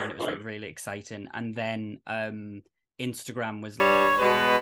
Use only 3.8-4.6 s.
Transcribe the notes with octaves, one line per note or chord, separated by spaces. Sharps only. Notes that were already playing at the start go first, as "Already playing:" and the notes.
Already playing: G2 G3 C#5
B2 G#3 B4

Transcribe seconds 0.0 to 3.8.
kid, it was like really exciting. And then um Instagram was